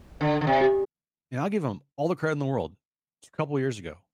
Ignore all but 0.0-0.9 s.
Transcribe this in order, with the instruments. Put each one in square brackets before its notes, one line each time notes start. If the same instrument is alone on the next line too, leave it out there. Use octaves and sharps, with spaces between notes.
[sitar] D3 [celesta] D#5
[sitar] D3
C3
[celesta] G4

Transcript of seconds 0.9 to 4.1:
and I'll give him all the credit in the world. A couple years ago,